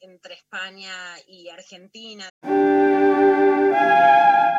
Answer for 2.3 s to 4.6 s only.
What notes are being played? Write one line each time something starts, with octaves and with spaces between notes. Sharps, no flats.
D4 G4
F5 G#5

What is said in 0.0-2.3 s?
entre España y Argentina